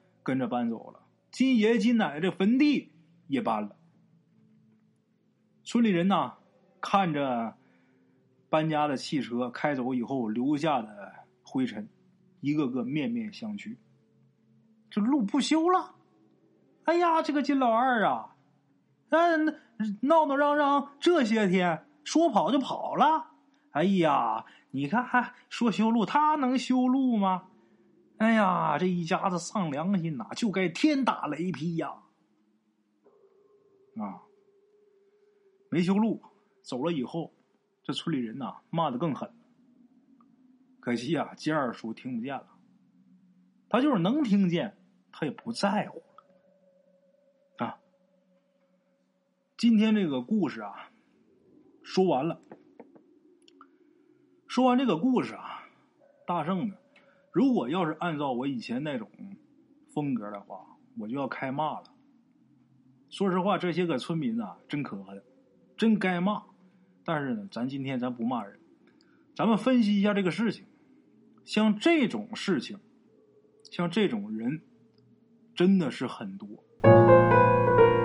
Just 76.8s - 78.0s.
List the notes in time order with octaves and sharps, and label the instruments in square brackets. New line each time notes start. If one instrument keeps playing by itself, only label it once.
[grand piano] A#2 F3 G#3 C#5
C5
B4
B4
A#4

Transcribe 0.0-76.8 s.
跟着搬走了，金爷、金奶奶这坟地也搬了。村里人呐，看着搬家的汽车开走以后留下的。灰尘，一个个面面相觑。这路不修了，哎呀，这个金老二啊，嗯，闹闹嚷嚷这些天，说跑就跑了。哎呀，你看，还说修路，他能修路吗？哎呀，这一家子丧良心呐，就该天打雷劈呀！啊，没修路，走了以后，这村里人呐，骂的更狠。可惜啊，金二叔听不见了。他就是能听见，他也不在乎。啊，今天这个故事啊，说完了。说完这个故事啊，大圣呢，如果要是按照我以前那种风格的话，我就要开骂了。说实话，这些个村民啊，真可恨，真该骂。但是呢，咱今天咱不骂人。咱们分析一下这个事情，像这种事情，像这种人，真的是很多。